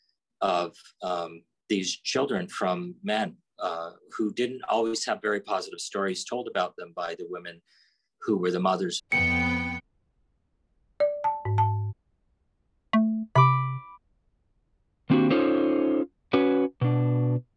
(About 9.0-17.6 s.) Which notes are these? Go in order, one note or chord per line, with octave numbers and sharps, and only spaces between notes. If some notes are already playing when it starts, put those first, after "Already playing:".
F2 B3 G5 C#7
D5
A5
G#2
A5
A3
C3 B5 D6
D#3 A#3 C4 D4 F#4 G4
C#4 D#4 F4 A4 C5 C#5
C#4 F#4 B4 C#5
B2 D4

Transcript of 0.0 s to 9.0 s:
of um, these children from men uh, who didn't always have very positive stories told about them by the women who were the mothers